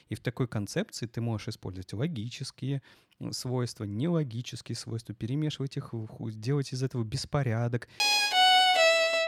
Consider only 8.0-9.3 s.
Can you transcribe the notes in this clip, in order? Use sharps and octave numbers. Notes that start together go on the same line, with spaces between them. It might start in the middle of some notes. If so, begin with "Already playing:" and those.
Already playing: G#5
F#5
E5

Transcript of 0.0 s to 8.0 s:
И в такой концепции ты можешь использовать логические свойства, нелогические свойства, перемешивать их, делать из этого беспорядок.